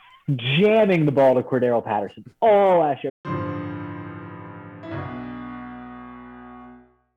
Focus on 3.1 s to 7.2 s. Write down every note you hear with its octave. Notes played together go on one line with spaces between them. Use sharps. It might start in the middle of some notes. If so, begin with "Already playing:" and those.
A1 G2 D3 F3 C5
E4
B1 B2 D4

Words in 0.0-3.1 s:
jamming the ball to Cordarrelle Patterson all last year.